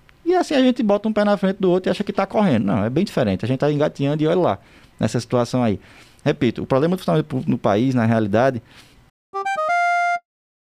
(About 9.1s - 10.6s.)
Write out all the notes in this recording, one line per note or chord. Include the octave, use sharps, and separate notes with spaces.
G4
G5
D#5
F5